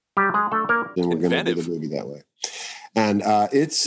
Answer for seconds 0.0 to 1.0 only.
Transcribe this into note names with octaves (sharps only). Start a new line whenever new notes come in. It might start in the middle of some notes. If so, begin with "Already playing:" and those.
F#3 G3 G4
G#3 G#4
A3 D4 A4
A#3 A#4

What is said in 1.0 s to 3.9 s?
and we're going to do the movie that way. And uh, it's